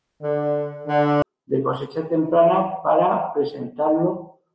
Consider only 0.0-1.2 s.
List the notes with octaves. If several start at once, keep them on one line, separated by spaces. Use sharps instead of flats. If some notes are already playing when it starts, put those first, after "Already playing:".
D3
D3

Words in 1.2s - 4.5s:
de cosecha temprana para presentarlo